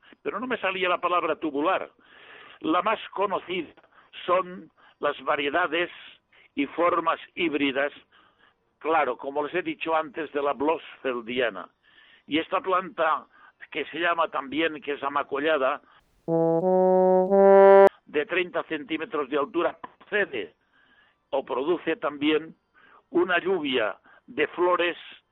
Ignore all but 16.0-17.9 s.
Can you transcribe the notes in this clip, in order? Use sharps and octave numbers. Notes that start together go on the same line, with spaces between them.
E3
F#3
G3